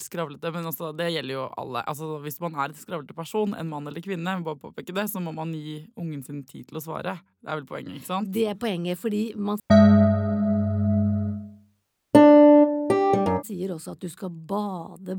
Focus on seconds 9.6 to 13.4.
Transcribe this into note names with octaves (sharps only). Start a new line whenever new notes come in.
G2 G#3 E5
D4
G4
G3
F#2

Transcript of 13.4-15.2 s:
sier også at du skal bade